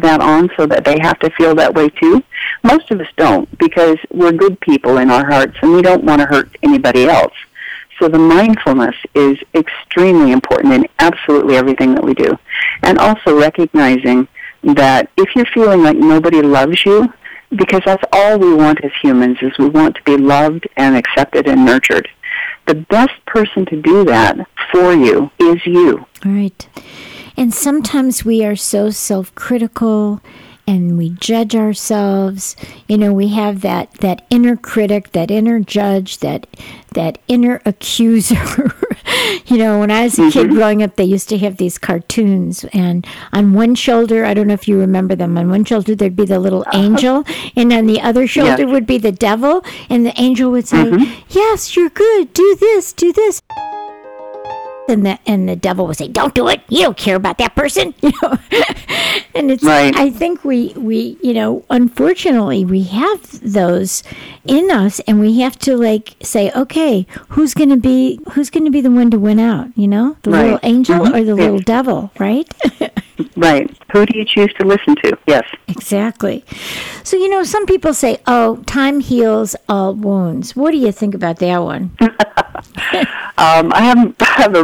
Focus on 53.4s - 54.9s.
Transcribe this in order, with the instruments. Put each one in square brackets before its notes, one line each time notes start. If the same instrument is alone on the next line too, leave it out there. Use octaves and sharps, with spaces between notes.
[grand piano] A5
[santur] D#4 [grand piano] G#5
[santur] G#4
D#5
C5
D#4
G#4
[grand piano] G#5
[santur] D#5 [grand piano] A5
[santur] C5